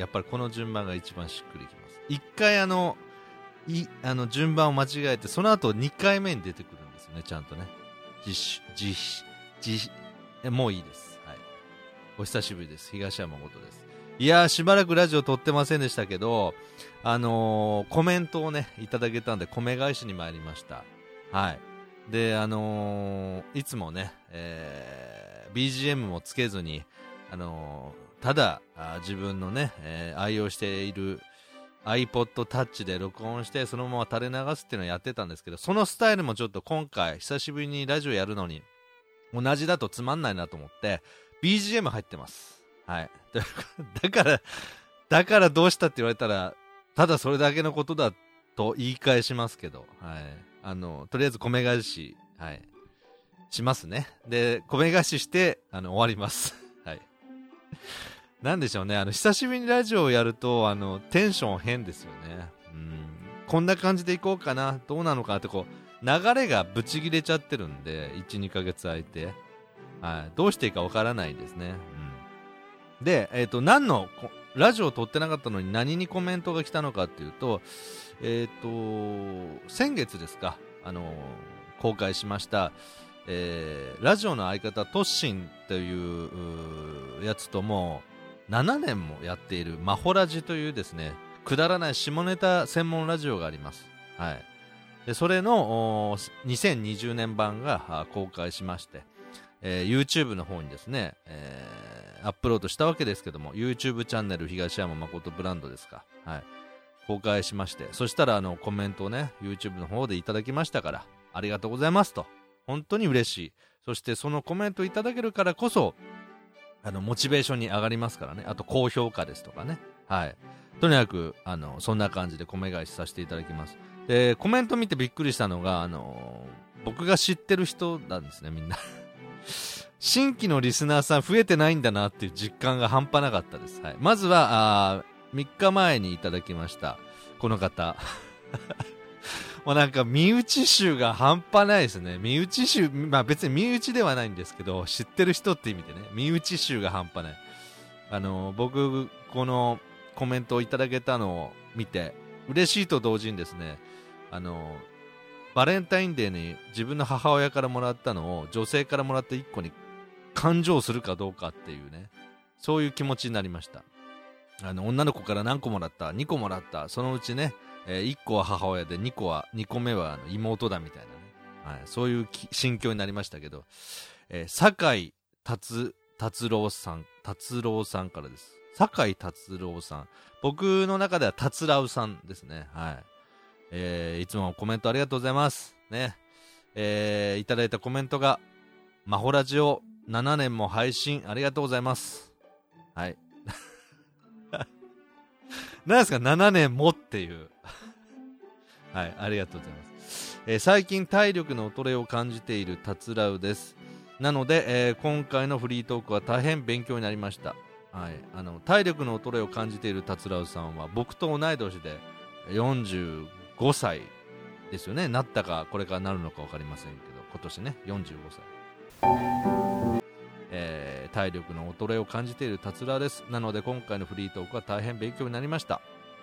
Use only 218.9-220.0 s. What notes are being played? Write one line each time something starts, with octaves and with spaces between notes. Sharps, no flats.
B2 G5 A5
G3 B3
A#2